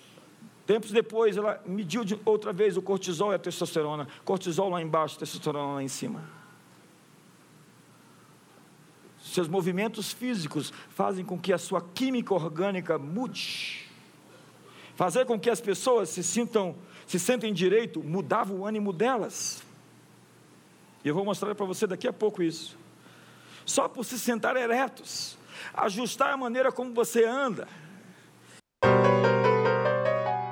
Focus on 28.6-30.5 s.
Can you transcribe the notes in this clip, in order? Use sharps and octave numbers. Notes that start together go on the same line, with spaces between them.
B2 G3 A#4 C5
B4 C#5
A#4 C5
A4 B4
A#4 C5
C5 D5
C#5 D#5
F#5 G#5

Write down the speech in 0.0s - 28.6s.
Tempos depois, ela mediu de outra vez o cortisol e a testosterona. Cortisol lá embaixo, testosterona lá em cima. Seus movimentos físicos fazem com que a sua química orgânica mude. Fazer com que as pessoas se sintam, se sentem direito, mudava o ânimo delas. E eu vou mostrar para você daqui a pouco isso. Só por se sentar eretos, ajustar a maneira como você anda,